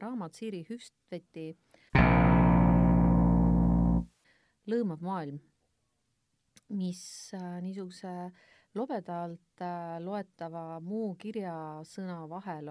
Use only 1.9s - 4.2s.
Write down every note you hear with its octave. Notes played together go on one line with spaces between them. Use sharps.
A#1 C3